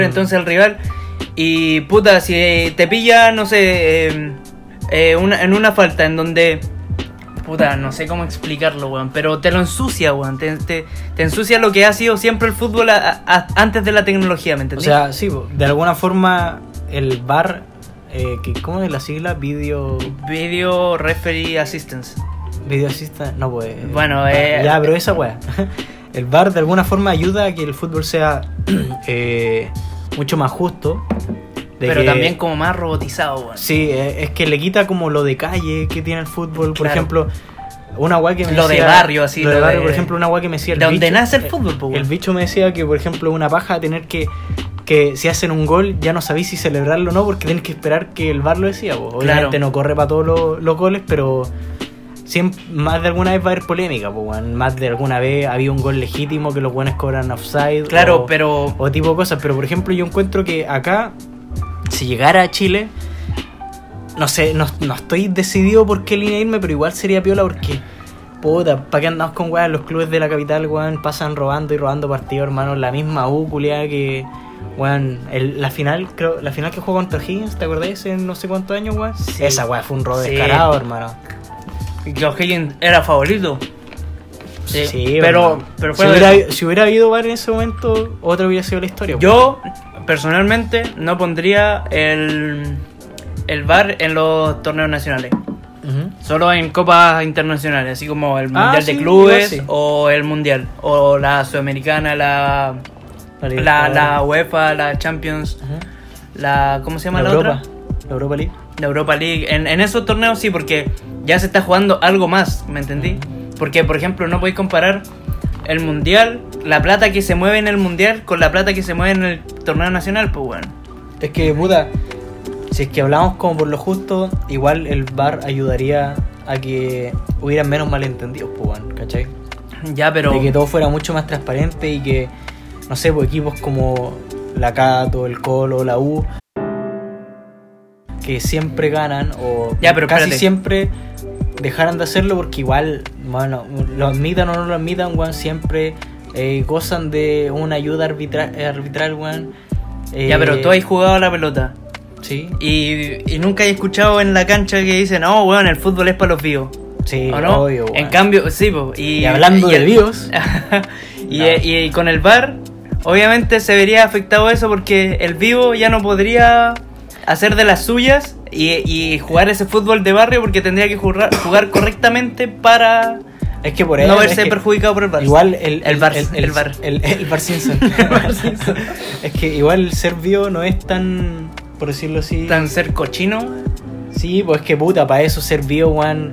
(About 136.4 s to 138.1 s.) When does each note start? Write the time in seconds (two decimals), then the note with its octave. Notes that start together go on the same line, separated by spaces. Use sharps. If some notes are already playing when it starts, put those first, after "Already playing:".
136.56 C3 E3 G3 G#3 D4 G4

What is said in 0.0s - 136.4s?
entonces al rival. Y puta, si te pilla, no sé, eh, eh, una- en una falta en donde. Puta, no sé cómo explicarlo, weón, pero te lo ensucia, weón. Te, te- te ensucia lo que ha sido siempre el fútbol a- a- antes de la tecnología, ¿me O entendés? sea, sí, de alguna forma el bar, eh, que, ¿cómo es la sigla? Video, Video Referee Assistance. video assistant, no pues. Bueno, eh, ya, pero esa weá. El bar de alguna forma ayuda a que el fútbol sea eh, mucho más justo. De pero que- también como más robotizado, weón. Sí, eh, es que le quita como lo de calle que tiene el fútbol. Por Claro. ejemplo, una weá que me Lo de barrio, así, Lo de barrio, de- por ejemplo, una weá que me decía el de donde bicho- nace el eh, fútbol, po, weón. El bicho me decía que, por ejemplo, una paja tener que. Que si hacen un gol ya no sabéis si celebrarlo o no, porque tenés que esperar que el bar lo decía. po. Obviamente Claro. no corre para todos los, los goles, pero siempre, más de alguna vez va a haber polémica. po, weón. Más de alguna vez había un gol legítimo que los buenos cobran offside. Claro, o- pero. o tipo de cosas. Pero por ejemplo, yo encuentro que acá, si llegara a Chile, no sé, no, no estoy decidido por qué línea irme, pero igual sería piola porque, puta, ¿para qué andamos con weas? Los clubes de la capital, weón, pasan robando y robando partidos, hermano. La misma U, culiada, que, weón, el- la final, creo, la final que jugó contra Higgins, ¿te acordás? En no sé cuántos años, weón. Sí. Esa weá fue un robo Sí. descarado, hermano. Joe Higgins era favorito. Sí, pero, pero si, fue hubiera, si hubiera habido VAR en ese momento, otra hubiera sido la historia. weón. yo, personalmente no pondría el, el VAR en los torneos nacionales. Solo en copas internacionales, así como el Ah, Mundial sí, de Clubes igual sí. o el Mundial, o la Sudamericana, la, La la, UEFA, la Champions, la... ¿Cómo se llama La la, Europa. otra? La Europa League. La Europa League. En, en esos torneos sí, porque ya se está jugando algo más, ¿me entendí? Porque, por ejemplo, no podéis comparar el Mundial, la plata que se mueve en el Mundial con la plata que se mueve en el torneo nacional, pues bueno. Es que, puta, si es que hablamos como por lo justo, igual el VAR ayudaría a que hubieran menos malentendidos, pues, weón, ¿cachai? Ya, pero... De que todo fuera mucho más transparente y que, no sé, pues equipos como la Cato, el Colo, la U,